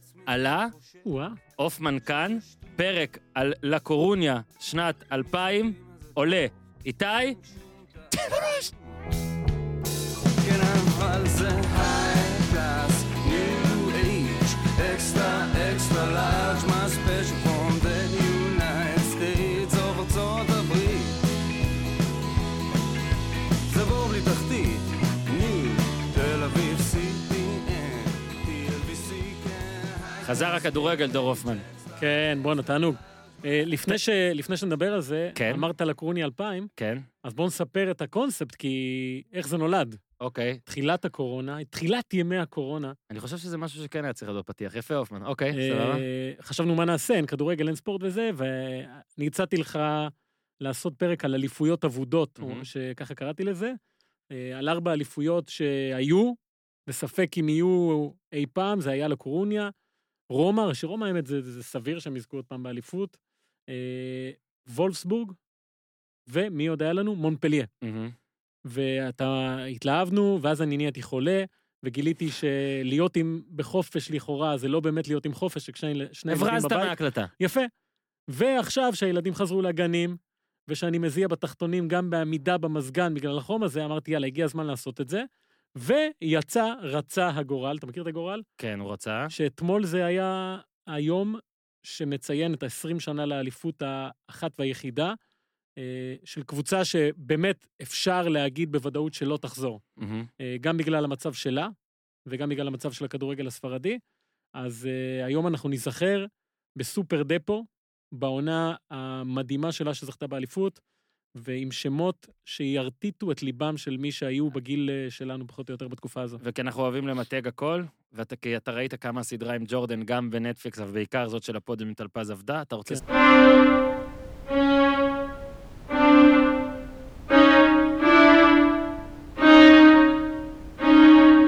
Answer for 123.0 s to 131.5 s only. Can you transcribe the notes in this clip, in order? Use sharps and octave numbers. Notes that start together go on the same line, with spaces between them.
C4 D4
C#4
C4 D4
C#4 D#4
D4 E4
C#4 D#4
C#4 D#4